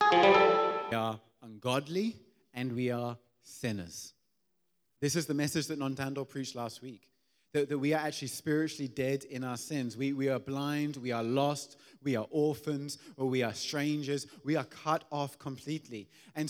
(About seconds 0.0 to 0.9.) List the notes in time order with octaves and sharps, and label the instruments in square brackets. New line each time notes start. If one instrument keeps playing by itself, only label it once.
[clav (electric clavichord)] G#4
F3
G3
A4